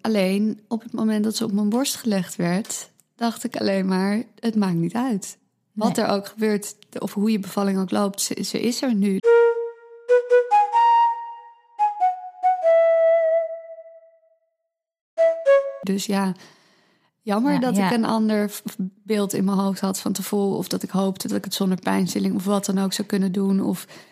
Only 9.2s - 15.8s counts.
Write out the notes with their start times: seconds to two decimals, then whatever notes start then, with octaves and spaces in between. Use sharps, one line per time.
9.24 A#4
10.09 B4
10.30 B4
10.51 G#5
10.73 A#5
11.79 G#5
12.01 F#5
12.43 F#5
12.63 E5
15.18 E5
15.46 C#5